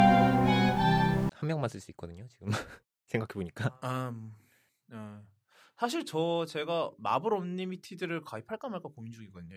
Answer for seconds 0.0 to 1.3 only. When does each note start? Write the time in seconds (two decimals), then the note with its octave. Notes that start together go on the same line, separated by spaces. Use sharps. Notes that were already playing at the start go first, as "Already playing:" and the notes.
Already playing: B2 G3 C4 F5 G5
0.46 F#5 G#5
0.77 C3 E3 G3 G5 A5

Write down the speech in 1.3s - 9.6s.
한 명만 쓸 수 있거든요. 지금 생각해 보니까. 음, 어. 사실 저 제가 마블 언리미티드를 가입할까 말까 고민 중이거든요.